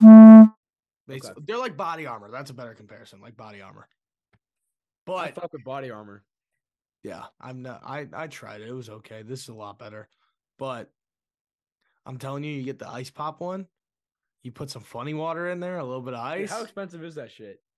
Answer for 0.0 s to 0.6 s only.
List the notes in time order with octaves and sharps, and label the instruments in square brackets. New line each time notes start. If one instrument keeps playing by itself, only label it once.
[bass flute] A3